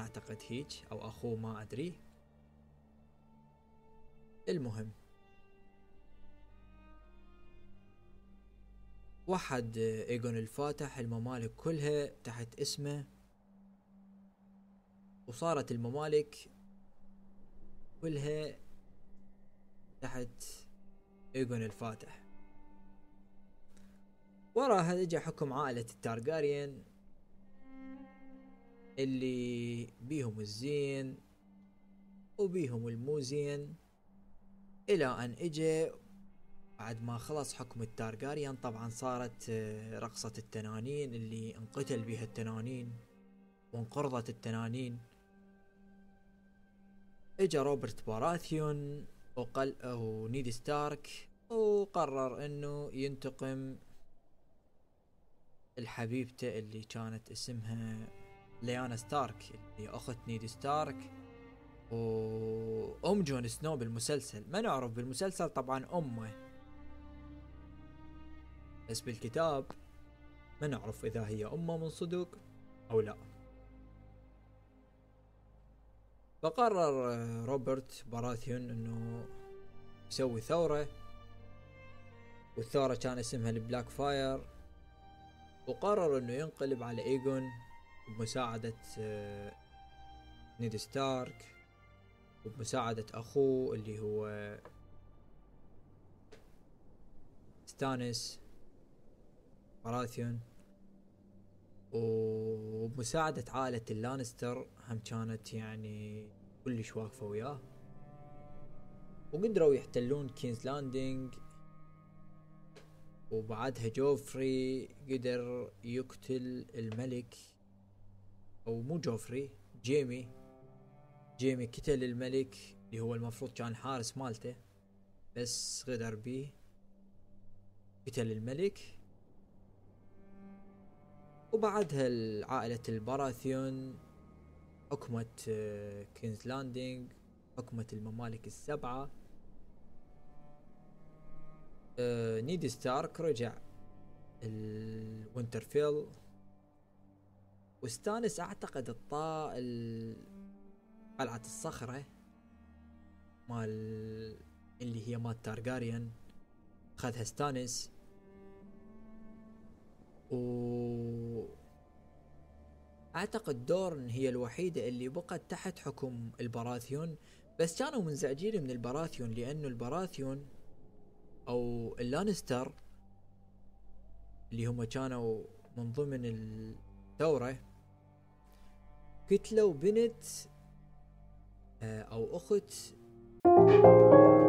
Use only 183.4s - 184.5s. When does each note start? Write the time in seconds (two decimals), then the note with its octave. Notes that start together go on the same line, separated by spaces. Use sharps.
183.45 F4
183.57 A#1 G4
183.70 G#4
183.84 A#1 C5
184.12 D#3 C#5
184.26 C#5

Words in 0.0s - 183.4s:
أعتقد هيك أو أخوه ما أدري. المهم. وحد إيجون الفاتح الممالك كلها تحت اسمه وصارت الممالك كلها تحت إيجون الفاتح. وراها اجى حكم عائلة التارجاريان اللي بيهم الزين وبيهم الموزين إلى أن اجى بعد ما خلص حكم التارجاريان طبعا صارت آه، رقصة التنانين اللي انقتل بها التنانين وانقرضت التنانين. إجا روبرت باراثيون وقل أو نيد ستارك وقرر إنه ينتقم لحبيبته اللي كانت اسمها ليانا ستارك اللي أخت نيد ستارك. وأم جون سنو بالمسلسل. ما نعرف بالمسلسل طبعا أمه. بس بالكتاب ما نعرف إذا هي أمه من صدق أو لا. فقرر روبرت باراثيون إنه يسوي ثورة والثورة كان اسمها البلاك فاير. وقرر إنه ينقلب على ايجون بمساعدة آه، نيد ستارك وبمساعدة أخوه اللي هو ستانس باراثيون وبمساعدة عائلة اللانستر هم كانت يعني كلش واقفة وياه. وقدروا يحتلون كينز لاندنج وبعدها جوفري قدر يقتل الملك. أو مو جوفري جيمي. جيمي قتل الملك اللي هو المفروض كان حارس مالته. بس غدر بيه. قتل الملك. وبعدها عائلة الباراثيون حكمت آه، كينز لاندنج حكمت الممالك السبعة آه، نيد ستارك رجع لوينترفيل وستانس أعتقد الطاء قلعة الصخرة مال اللي هي مال تارجاريان خذها ستانس. و أعتقد دورن هي الوحيدة اللي بقت تحت حكم البراثيون. بس كانوا منزعجين من البراثيون لأنه البراثيون أو اللانستر اللي هم كانوا من ضمن الثورة قتلوا بنت آه، أو أخت